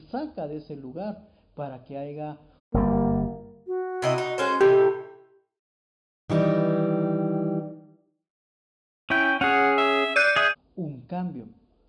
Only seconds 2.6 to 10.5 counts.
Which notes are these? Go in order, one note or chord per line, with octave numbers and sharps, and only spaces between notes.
G1 F#2 G3 A#3
F#4
C3 E4 D#5
D#4
G#3 C#4 C5
A2 C3 E3 G4 D#5
D#3 E3 G3 D#4
C#4 E4 G5
C#4 G#4 F#5
E5
D5 F#6 G6 D#7
G#4 E5 D#6